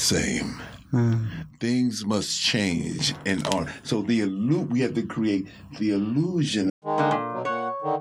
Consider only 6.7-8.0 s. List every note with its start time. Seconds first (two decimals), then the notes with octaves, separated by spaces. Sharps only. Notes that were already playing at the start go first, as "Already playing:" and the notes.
6.85 D#3 G#3
6.98 D3 A#3
7.11 A#2
7.32 B2 F#3
7.45 A#2 C#5 F#5
7.82 D3 D#3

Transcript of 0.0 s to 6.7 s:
same. Things must change in order. So the illu- we have to create the illusion